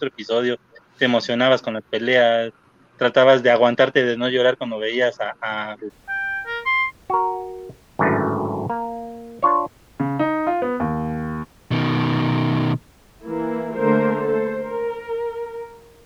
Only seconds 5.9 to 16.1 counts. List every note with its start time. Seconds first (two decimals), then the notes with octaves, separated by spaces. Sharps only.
6.08 G5
6.46 A#4
6.65 C6
7.10 F#4 A#4
7.99 G#1 F#2 A2 D3 A3 B4
8.70 A#3
9.43 D4 F4 C#5
10.00 C#3
10.19 D#4
10.47 F4
10.62 B3
10.80 D#2
11.71 B2 D#3
13.23 E3 A#3 E4
13.76 D3 A3 A#3 A#4 C5
14.26 A4 C5
14.63 A#4